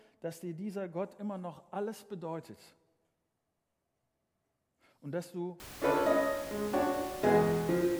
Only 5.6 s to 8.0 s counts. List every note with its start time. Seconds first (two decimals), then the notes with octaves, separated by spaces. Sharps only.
5.82 C#4 D4 F4 A4 B4 C#5
6.06 C#4 D#5
6.51 G#3
6.73 D4 F#4 C#5
7.23 E2 B2 G#3 G#4 D#5 G#5
7.69 F3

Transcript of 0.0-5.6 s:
dass dir dieser Gott immer noch alles bedeutet und dass du